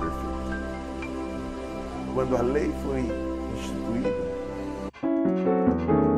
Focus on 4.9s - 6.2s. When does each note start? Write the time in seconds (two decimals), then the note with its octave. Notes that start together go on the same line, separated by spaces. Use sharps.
5.03 C#4 E4
5.25 F#3
5.45 C4 F#4 A4
5.66 E2
5.88 D#3 A3 C#4 G#4